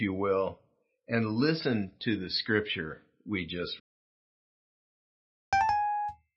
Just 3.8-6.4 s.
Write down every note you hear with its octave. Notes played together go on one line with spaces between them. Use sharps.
G5
A5
G#5